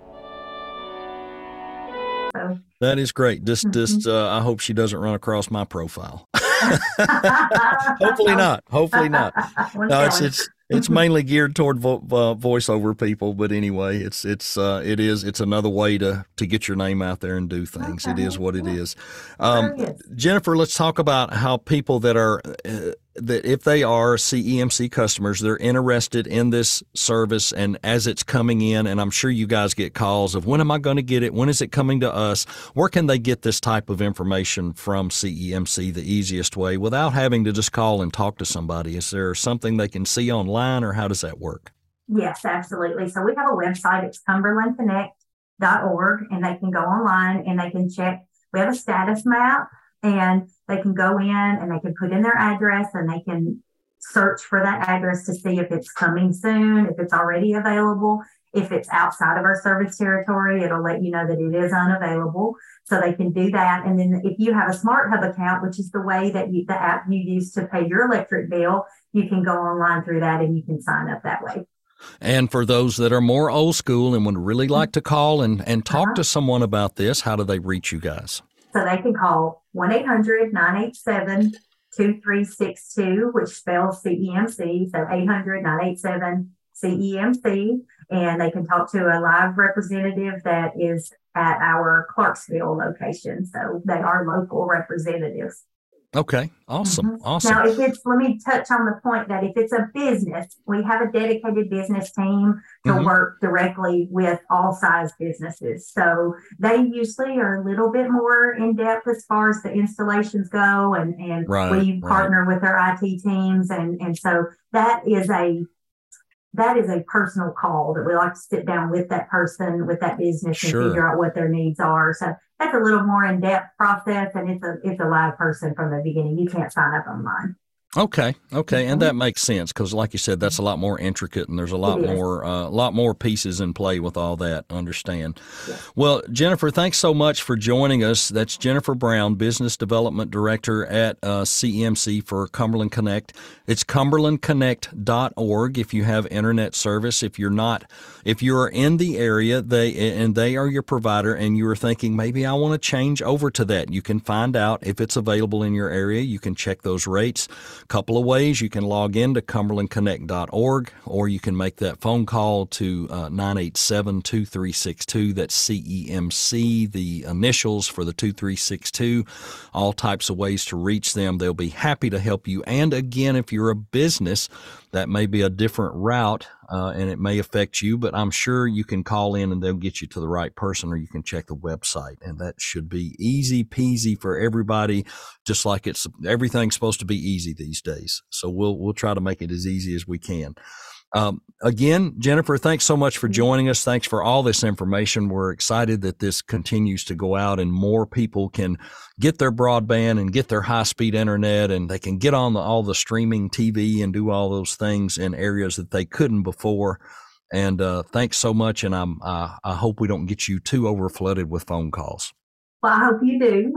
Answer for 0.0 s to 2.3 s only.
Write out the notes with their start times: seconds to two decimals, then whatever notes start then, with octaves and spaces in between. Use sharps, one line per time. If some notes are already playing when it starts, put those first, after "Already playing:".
Already playing: F#2 D3 A3
0.15 D5
0.73 F#2 F#3 B3 D4
1.88 E2 B2 A3 C4 B4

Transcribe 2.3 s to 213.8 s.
So that is great just Mm-hmm. just uh, i hope she doesn't run across my profile hopefully not hopefully not no, it's it's it's mainly geared toward vo- uh, voiceover people, but anyway, it's it's uh, it is it's another way to to get your name out there and do things. It Okay, is what it is. Um, it. Jennifer, let's talk about how people that are uh, that if they are CEMC customers, they're interested in this service, and as it's coming in, and I'm sure you guys get calls of when am I going to get it? When is it coming to us? Where can they get this type of information from CEMC the easiest way without having to just call and talk to somebody? Is there something they can see online, or how does that work? Yes, absolutely. So we have a website. It's cumberlandconnect.org and they can go online and they can check. We have a status map and they can go in and they can put in their address and they can search for that address to see if it's coming soon, if it's already available. If it's outside of our service territory, it'll let you know that it is unavailable. So they can do that. And then if you have a Smart Hub account, which is the way that you, the app you use to pay your electric bill, you can go online through that and you can sign up that way. And for those that are more old school and would really like to call and, and talk Uh-huh. to someone about this, how do they reach you guys? So they can call 1 800 987 2362, which spells CEMC. So 800 987 CEMC. And they can talk to a live representative that is at our Clarksville location. So they are local representatives. Okay, awesome, mm-hmm. awesome. Now, if it's, let me touch on the point that if it's a business, we have a dedicated business team to mm-hmm. work directly with all size businesses. So they usually are a little bit more in depth as far as the installations go, and and right, we partner right. with their IT teams, and and so that is a that is a personal call that we like to sit down with that person, with that business, and figure out what their needs are. So that's a little more in depth process, and it's a it's a live person from the beginning. You can't sign up online. Okay, okay, and that makes sense because, like you said, that's a lot more intricate, and there's a lot more, a uh, lot more pieces in play with all that. Understand? Yeah. Well, Jennifer, thanks so much for joining us. That's Jennifer Brown, Business Development Director at uh, CMC for Cumberland Connect. It's cumberlandconnect.org if you have internet service. If you're not, if you're in the area, they and they are your provider, and you are thinking maybe I want to change over to that, you can find out if it's available in your area. You can check those rates couple of ways. You can log in to cumberlandconnect.org or you can make that phone call to uh, 987 2362. That's CEMC, the initials for the 2362. All types of ways to reach them. They'll be happy to help you. And again, if you're a business, that may be a different route uh, and it may affect you, but I'm sure you can call in and they'll get you to the right person or you can check the website. And that should be easy peasy for everybody, just like it's everything's supposed to be easy these days. So we'll, we'll try to make it as easy as we can. Um, again, Jennifer, thanks so much for mm-hmm. joining us. Thanks for all this information. We're excited that this continues to go out and more people can get their broadband and get their high speed internet and they can get on the, all the streaming TV and do all those things in areas that they couldn't before. And uh, thanks so much. And I'm, uh, I hope we don't get you too over flooded with phone calls. Well, I hope you do.